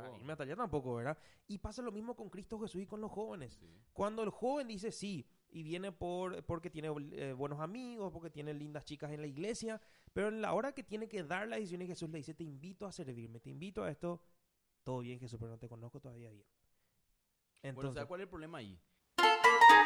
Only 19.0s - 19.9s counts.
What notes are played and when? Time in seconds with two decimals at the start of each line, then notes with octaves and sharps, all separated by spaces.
19.19 F4 A4
19.44 A#3 B5
19.61 A#5
19.69 D#4 G#4